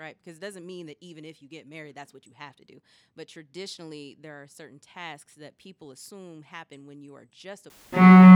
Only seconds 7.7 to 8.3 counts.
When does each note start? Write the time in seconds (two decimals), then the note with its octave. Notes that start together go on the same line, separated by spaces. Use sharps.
7.95 F#3